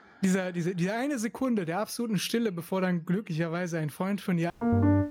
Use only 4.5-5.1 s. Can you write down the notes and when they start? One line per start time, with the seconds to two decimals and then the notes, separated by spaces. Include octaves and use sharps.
4.61 A#3
4.72 G2
4.82 D4